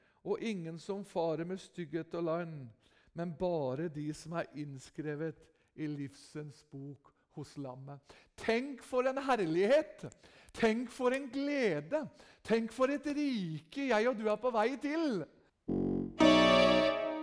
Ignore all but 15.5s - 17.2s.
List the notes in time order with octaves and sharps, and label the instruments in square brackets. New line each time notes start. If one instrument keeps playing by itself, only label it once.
[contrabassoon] F#1
[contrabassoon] B1 [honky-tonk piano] D#4 [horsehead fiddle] G#4 E5 [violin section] C#5 D5